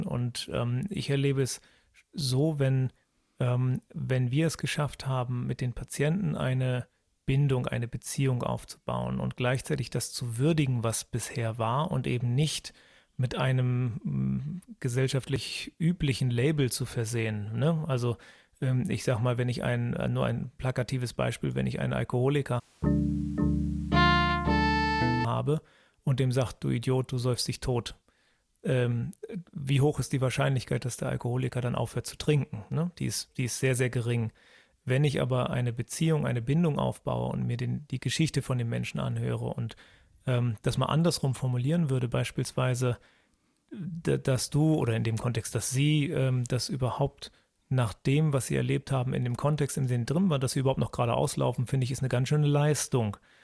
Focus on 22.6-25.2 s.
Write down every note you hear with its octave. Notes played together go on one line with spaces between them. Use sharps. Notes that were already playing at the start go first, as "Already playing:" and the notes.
D2 D3 F3 G#3 D4
D2 D3 F3 G#3 D4
D2 D3 F3 G#3 D4 F4
D2 D3 F3 G#3 D4 A4
B2 B3 E4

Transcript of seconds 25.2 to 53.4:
habe und dem sagt, du Idiot, du säufst dich tot, ähm, wie hoch ist die Wahrscheinlichkeit, dass der Alkoholiker dann aufhört zu trinken? Ne? Die, ist, die ist sehr, sehr gering. Wenn ich aber eine Beziehung, eine Bindung aufbaue und mir den, die Geschichte von dem Menschen anhöre und ähm, das mal andersrum formulieren würde, beispielsweise, dass du oder in dem Kontext, dass sie ähm, das überhaupt nach dem, was sie erlebt haben, in dem Kontext, in dem drin war, dass sie überhaupt noch gerade auslaufen, finde ich, ist eine ganz schöne Leistung.